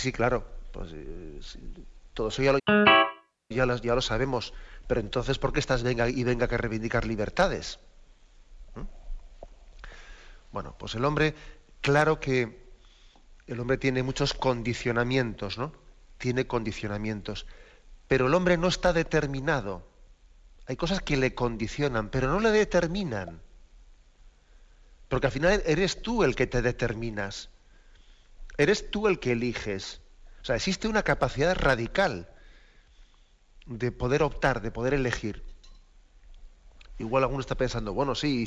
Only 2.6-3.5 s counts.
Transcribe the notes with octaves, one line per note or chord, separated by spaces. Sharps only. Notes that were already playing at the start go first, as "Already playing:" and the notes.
G#3
E4 G4 C#5